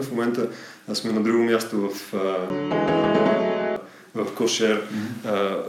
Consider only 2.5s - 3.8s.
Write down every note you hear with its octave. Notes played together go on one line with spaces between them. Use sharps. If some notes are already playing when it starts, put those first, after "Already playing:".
Already playing: D3 F#3
E3 G#3
E3 G#3
E3 G#3
F#3 A3
F#3 A3